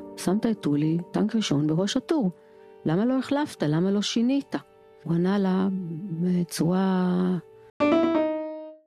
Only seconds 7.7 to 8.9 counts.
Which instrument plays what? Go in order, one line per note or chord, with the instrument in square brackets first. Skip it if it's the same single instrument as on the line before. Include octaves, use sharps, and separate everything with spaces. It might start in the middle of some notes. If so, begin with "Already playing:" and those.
[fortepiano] D4
E4
E4
D#4